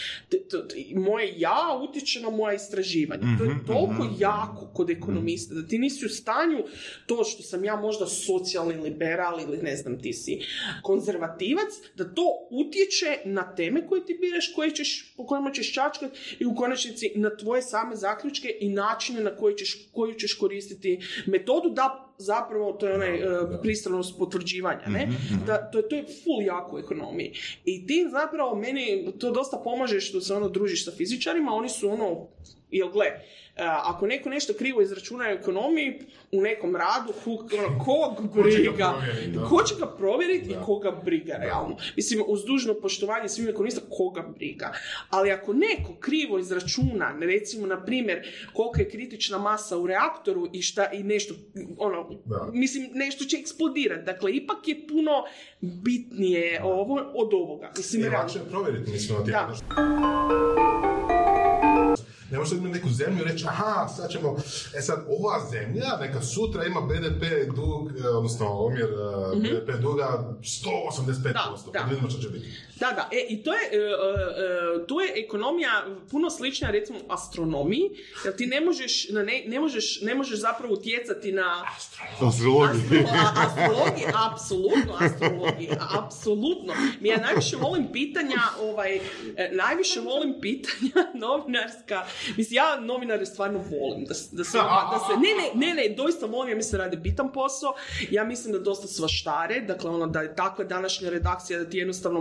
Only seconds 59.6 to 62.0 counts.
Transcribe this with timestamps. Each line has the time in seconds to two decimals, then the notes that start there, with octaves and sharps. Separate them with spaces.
59.71 E6
59.77 D4 D5 D6
59.98 A#5
60.03 C5 C6
60.30 A#4 C5 A#5
60.51 A#5
60.57 E4 A4 A5
60.83 G4 C5 G5
61.09 F4 A4 F5
61.27 G4 G5
61.36 A4 F5
61.45 G4 G5
61.62 D4 A4 A5
61.76 A#4 A#5